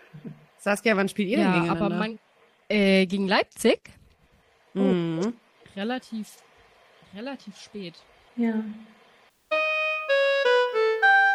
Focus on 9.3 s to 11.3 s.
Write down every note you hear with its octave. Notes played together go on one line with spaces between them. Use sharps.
D#5
C#5
B4
A4
G5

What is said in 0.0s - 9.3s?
Saskia, wann spielt ihr denn Ja, gegeneinander? aber man, äh, gegen Leipzig mhm. relativ, relativ spät. Ja.